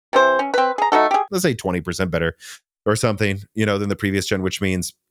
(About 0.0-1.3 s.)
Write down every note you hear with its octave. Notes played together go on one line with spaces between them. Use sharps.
C3 E3 C5
C#4
C4 B4
G#4 A#5
A3 D#4 F#4 A4
G4 G#4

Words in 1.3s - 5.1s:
let's say 20% better or something, you know, than the previous gen, which means